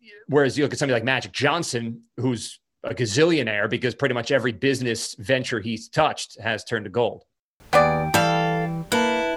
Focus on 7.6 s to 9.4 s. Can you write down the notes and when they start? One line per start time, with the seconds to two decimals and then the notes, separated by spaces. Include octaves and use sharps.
7.73 D#2 B3 G#4 D5 G5
8.14 E3 G3 A4 F5
8.92 A#3 E4 B4 A5